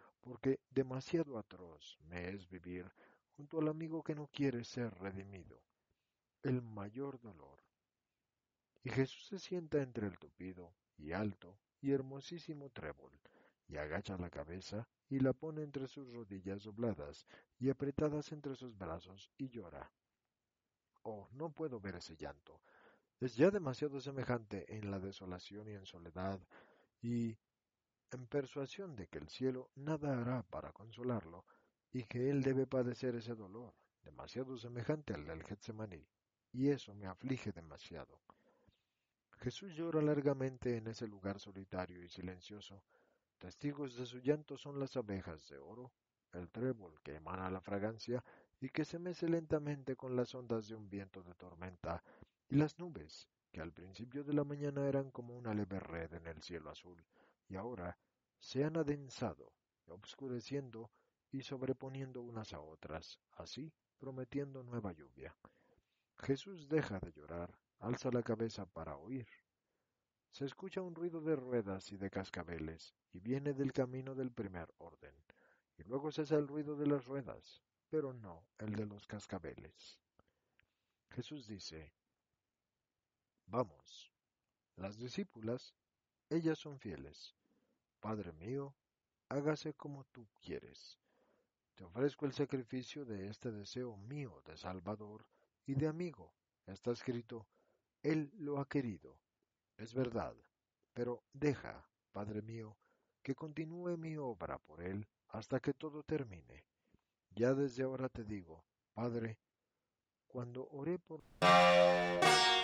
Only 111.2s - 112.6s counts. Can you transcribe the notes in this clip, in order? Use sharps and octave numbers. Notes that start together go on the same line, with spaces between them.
F2
A#3 F#4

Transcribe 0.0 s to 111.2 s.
porque demasiado atroz me es vivir junto al amigo que no quiere ser redimido, el mayor dolor. Y Jesús se sienta entre el tupido y alto y hermosísimo trébol, y agacha la cabeza y la pone entre sus rodillas dobladas y apretadas entre sus brazos y llora. Oh, no puedo ver ese llanto. Es ya demasiado semejante en la desolación y en soledad, y en persuasión de que el cielo nada hará para consolarlo y que él debe padecer ese dolor, demasiado semejante al del Getsemaní, y eso me aflige demasiado. Jesús llora largamente en ese lugar solitario y silencioso. Testigos de su llanto son las abejas de oro, el trébol que emana la fragancia y que se mece lentamente con las ondas de un viento de tormenta, y las nubes, que al principio de la mañana eran como una leve red en el cielo azul, y ahora se han adensado, obscureciendo y sobreponiendo unas a otras, así prometiendo nueva lluvia. Jesús deja de llorar, alza la cabeza para oír. Se escucha un ruido de ruedas y de cascabeles, y viene del camino del primer orden, y luego cesa el ruido de las ruedas, pero no el de los cascabeles. Jesús dice, Vamos. Las discípulas ellas son fieles. Padre mío, hágase como tú quieres. Te ofrezco el sacrificio de este deseo mío de Salvador y de amigo. Está escrito, Él lo ha querido. Es verdad, pero deja, Padre mío, que continúe mi obra por Él hasta que todo termine. Ya desde ahora te digo, Padre, cuando oré por